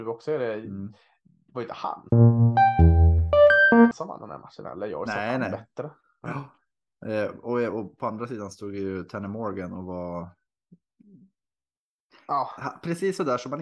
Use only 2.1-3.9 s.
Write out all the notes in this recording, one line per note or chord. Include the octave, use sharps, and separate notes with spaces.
A#2
G5
E2
D5
G6
A#3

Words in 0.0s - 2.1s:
du också är det. Mm. Det var inte han